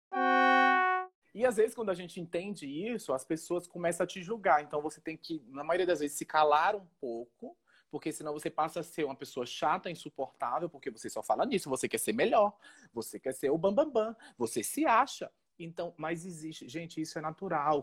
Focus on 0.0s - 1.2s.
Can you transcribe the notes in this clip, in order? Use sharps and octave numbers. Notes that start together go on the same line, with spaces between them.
C4 F#4 G5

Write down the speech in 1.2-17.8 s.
E às vezes, quando a gente entende isso, as pessoas começam a te julgar. Então você tem que, na maioria das vezes, se calar um pouco, porque senão você passa a ser uma pessoa chata, insuportável, porque você só fala nisso. Você quer ser melhor, você quer ser o bambambam, bam, bam, você se acha. Então, mas existe, gente, isso é natural.